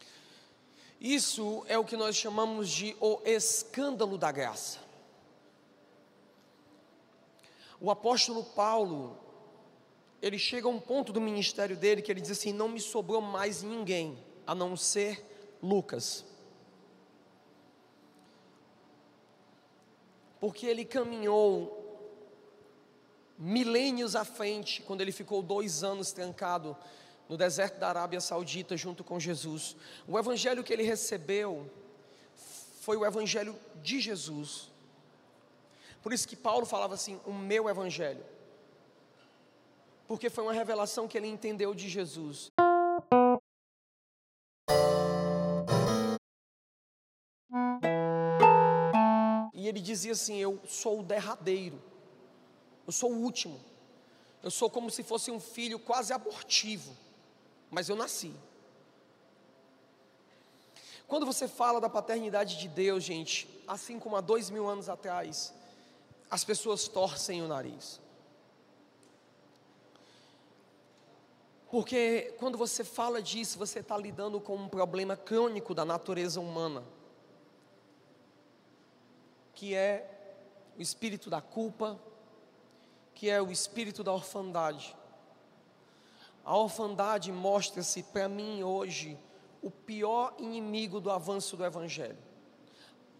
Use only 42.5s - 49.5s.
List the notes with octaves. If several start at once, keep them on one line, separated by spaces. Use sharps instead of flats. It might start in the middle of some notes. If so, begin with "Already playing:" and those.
F4
B3
F2 D3 F3 D5 F#5 B5
A#2 C#3 E3 G3
A2 A#3 B3
B3
E3 E4 E5
G#4 A#4 A5
A3 G#5 A5